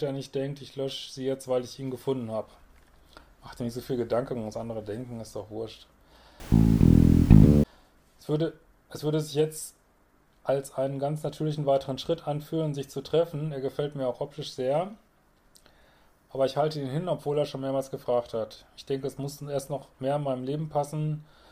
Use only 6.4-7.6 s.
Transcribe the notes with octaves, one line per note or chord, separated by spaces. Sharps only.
A1
E1
G#1
D2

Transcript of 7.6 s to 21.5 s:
Es würde, es würde sich jetzt als einen ganz natürlichen weiteren Schritt anfühlen, sich zu treffen. Er gefällt mir auch optisch sehr. Aber ich halte ihn hin, obwohl er schon mehrmals gefragt hat. Ich denke, es muss erst noch mehr in meinem Leben passen,